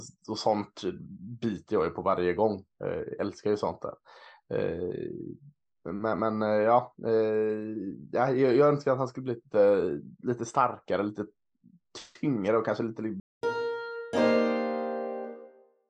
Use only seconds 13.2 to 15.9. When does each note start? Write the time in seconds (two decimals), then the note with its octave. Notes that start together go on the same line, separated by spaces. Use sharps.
13.43 A#4
14.13 A#3 D4 D#4 G4 C5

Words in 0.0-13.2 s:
Och sånt biter jag ju på varje gång. Eh, älskar ju sånt där. Eh, men, men eh, ja, eh, jag, jag önskar att han skulle bli lite, lite starkare, lite tyngre och kanske lite